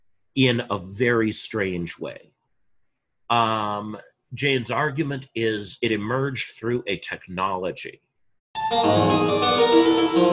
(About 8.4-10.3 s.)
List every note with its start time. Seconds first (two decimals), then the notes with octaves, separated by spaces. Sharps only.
8.55 A5
8.71 A#3
8.84 G#2
8.96 E2
9.10 G#4
9.28 D5
9.42 B3
9.58 A#4
9.72 E4
9.86 A4
9.98 E4
10.16 F3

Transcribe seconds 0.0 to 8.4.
in a very strange way. Um, Jaynes' argument is it emerged through a technology,